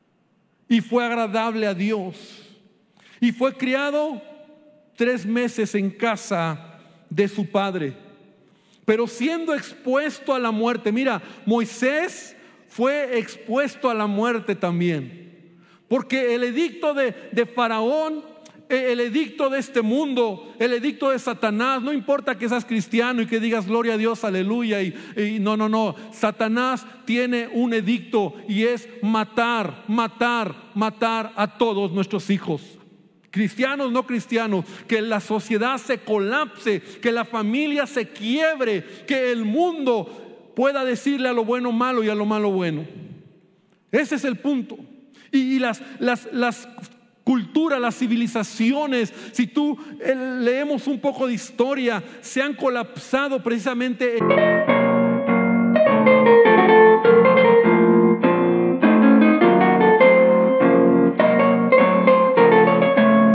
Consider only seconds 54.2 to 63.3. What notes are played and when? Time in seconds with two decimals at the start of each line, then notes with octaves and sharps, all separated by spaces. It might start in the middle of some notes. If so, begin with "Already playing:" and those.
Already playing: F2 C3 F3 A3
54.30 C#5
54.38 D#5
54.68 C3 F#3 A#3 C#5
55.27 A#2 F#3 A#3
55.76 D#5
55.86 C3 D#3 A3 C#5
56.06 C5
56.26 A#4
56.45 F#2 F3 A3 C4 A4
56.58 F#4
56.69 A4
57.04 F2 C3 F#3 A3 A#4
57.25 C5
57.37 C5
57.44 A#4
57.64 A2 F3 A#3
58.23 A#2 F3 C4
58.82 A2 A3 C4 D#4
59.02 C#4
59.21 D#4
59.41 F#2 D#3 F#3 A#3 F4
59.61 F#4
59.81 A4
60.00 A2 F#3 C4 C5
60.60 F#2 C#3 F3 A#3
61.19 C3 F#3 A#3 D#5
61.39 C#5
61.72 C5
61.78 A2 F#3 C4 C#5
62.07 C5
62.37 C#3 F3 A3 C4 A#4
62.52 A4
62.67 C#5
62.82 C#5
62.96 F2 C#3 A3 C4 C#5